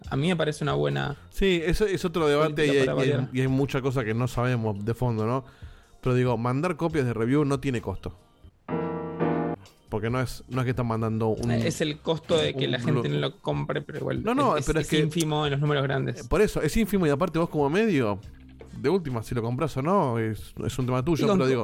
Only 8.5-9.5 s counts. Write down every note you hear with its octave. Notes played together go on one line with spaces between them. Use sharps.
F2 E3 A#3
E2 E3 A#3 D4 F4